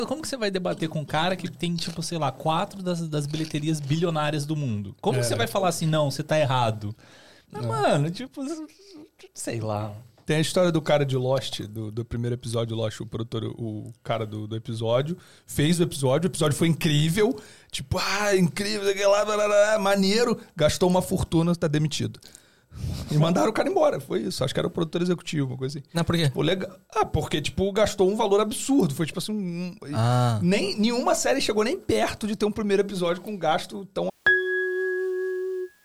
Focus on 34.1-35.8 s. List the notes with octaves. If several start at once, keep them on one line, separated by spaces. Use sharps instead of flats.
F#4 G#6